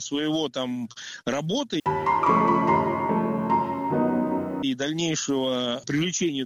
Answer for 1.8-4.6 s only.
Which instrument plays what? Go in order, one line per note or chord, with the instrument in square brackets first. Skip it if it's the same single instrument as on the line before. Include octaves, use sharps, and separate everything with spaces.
[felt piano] D#2 A5 B5
A#5 C6
D6
C#3 F3 A3 B5 C#6
B5 C#6
D#2 A#5 C6
C#3 F3 A3
F#2 A#5 C6
D#3 F#3 B3 D#4
F#2